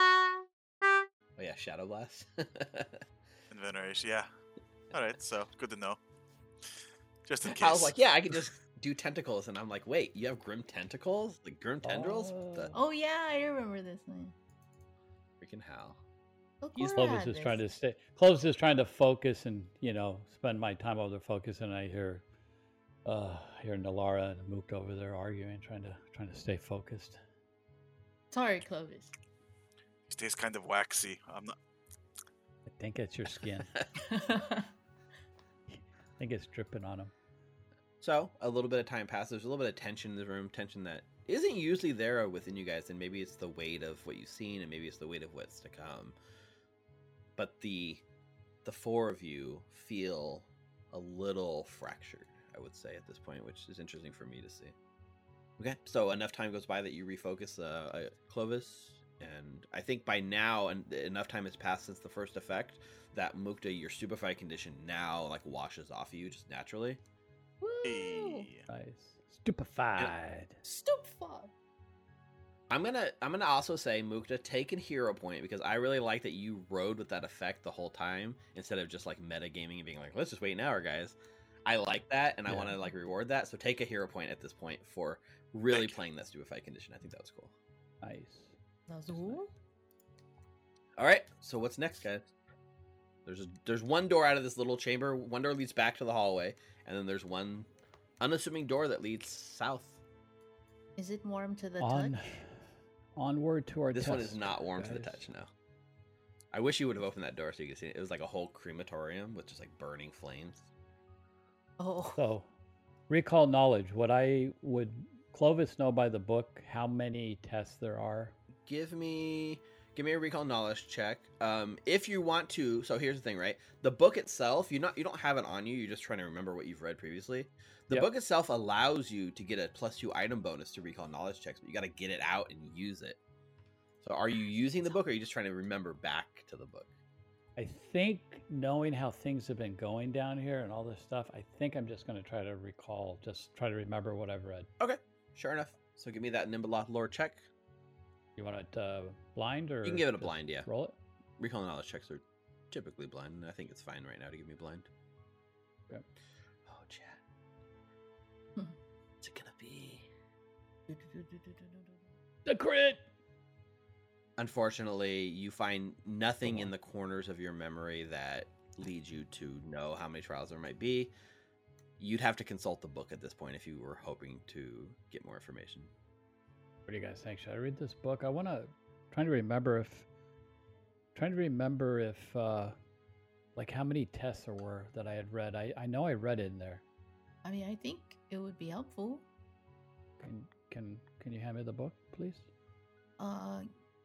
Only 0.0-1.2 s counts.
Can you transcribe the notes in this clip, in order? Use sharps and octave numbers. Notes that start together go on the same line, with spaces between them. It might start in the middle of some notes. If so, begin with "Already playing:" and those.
Already playing: F#4
G4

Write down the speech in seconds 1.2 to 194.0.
Oh yeah, shadow blast. And veneration, yeah. All right, so good to know. Just in case. I was like, yeah, I can just do tentacles, and I'm like, wait, you have grim tentacles, like grim tendrils? What the oh yeah, I remember this thing. freaking hell? He's Clovis is trying to stay. Clovis is trying to focus and you know spend my time over there focus, and I hear, uh, hear Nulara and Mukta over there arguing, trying to trying to stay focused. Sorry, Clovis. He stays kind of waxy. I'm not. I think it's your skin. I think it's dripping on him. So a little bit of time passes. There's a little bit of tension in the room, tension that isn't usually there within you guys, and maybe it's the weight of what you've seen, and maybe it's the weight of what's to come. But the the four of you feel a little fractured, I would say, at this point, which is interesting for me to see. Okay, so enough time goes by that you refocus uh, uh, Clovis, and I think by now, and enough time has passed since the first effect, that Mukta, your stupefied condition now like washes off of you just naturally. Woo! Hey. Nice. Stupefied. Stupefied. I'm gonna I'm gonna also say Mukta take a hero point because I really like that you rode with that effect the whole time instead of just like metagaming and being like let's just wait an hour guys. I like that and I want to like reward that. So take a hero point at this point for really Thank you. playing that stupefied condition. I think that was cool. Nice. Nazul? All right, so what's next, guys? There's a, there's one door out of this little chamber. One door leads back to the hallway, and then there's one unassuming door that leads south. Is it warm to the On, touch? onward to our This one is not warm to the touch. No. I wish you would have opened that door so you could see it. It was like a whole crematorium with just like burning flames. Oh, So, recall knowledge. What I would Clovis know by the book how many tests there are. Give me give me a recall knowledge check. Um, if you want to. So here's the thing, right? The book itself, you not you don't have it on you. You're just trying to remember what you've read previously. The Yep. book itself allows you to get a plus two item bonus to recall knowledge checks, but you got to get it out and use it. So are you using the book, or are you just trying to remember back to the book? I think knowing how things have been going down here and all this stuff, I think I'm just going to try to recall, just try to remember what I've read. Okay, sure enough. So give me that Nimble lore check. You want it uh, blind or You can give it a blind, yeah. Roll it. Recall knowledge checks are typically blind, and I think it's fine right now to give me blind. Okay. Oh, chat. Hmm. What's it gonna be? The crit. Unfortunately, you find nothing in the corners of your memory that leads you to know how many trials there might be. You'd have to consult the book at this point if you were hoping to get more information. What do you guys think? Should I read this book? I want to trying to remember if trying to remember if uh like how many tests there were that I had read. I I know I read it in there. I mean, I think it would be helpful. Can can can you hand me the book, please? Uh,